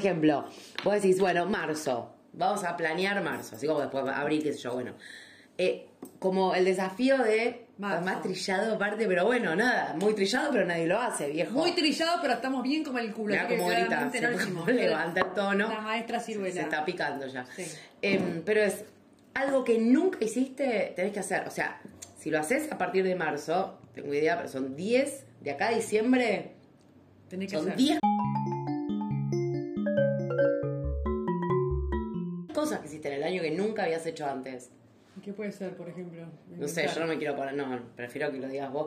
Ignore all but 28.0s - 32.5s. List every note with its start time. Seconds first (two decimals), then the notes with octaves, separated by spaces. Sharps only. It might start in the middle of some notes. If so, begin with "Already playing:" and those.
28.03 G#3 G#5
28.19 B5
28.24 C#3
28.35 A5
28.46 F4
28.52 A5
28.67 D4 F#5
28.89 G#3
29.01 A5
29.11 C#3
29.32 F4
29.54 D4
29.77 G#3
29.86 D5
29.97 C#3 C#5
30.19 F4
30.30 B4
30.38 C#5
30.41 D4 B4
30.63 C#3 A4
30.84 C#2
31.05 A3 F#4
31.28 F3 F4
31.42 F4
31.49 C#3 F#4
31.71 C#2
31.92 A3 F4
32.14 F3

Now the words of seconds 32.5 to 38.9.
cosas que hiciste en el año que nunca habías hecho antes. ¿Qué puede ser, por ejemplo? No sé, yo no me quiero poner. No, prefiero que lo digas vos,